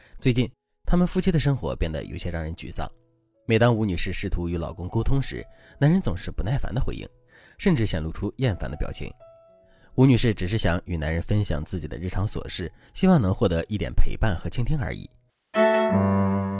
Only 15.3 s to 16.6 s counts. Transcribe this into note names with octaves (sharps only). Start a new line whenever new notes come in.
A3 F#4 A4 E5
G2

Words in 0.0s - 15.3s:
最近他们夫妻的生活变得有些让人沮丧。每当吴女士试图与老公沟通时，男人总是不耐烦的回应，甚至显露出厌烦的表情。吴女士只是想与男人分享自己的日常琐事，希望能获得一点陪伴和倾听而已。